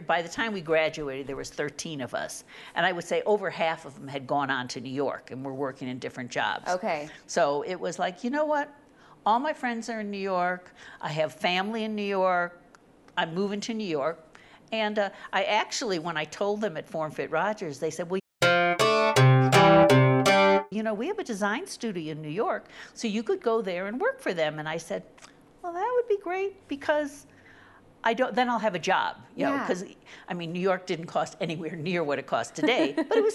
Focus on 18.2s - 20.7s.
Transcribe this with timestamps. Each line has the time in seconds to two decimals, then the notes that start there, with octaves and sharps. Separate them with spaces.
18.42 F3
18.79 A3 D4
19.16 C3
19.53 E3 G3
19.90 C3
20.26 G3 D4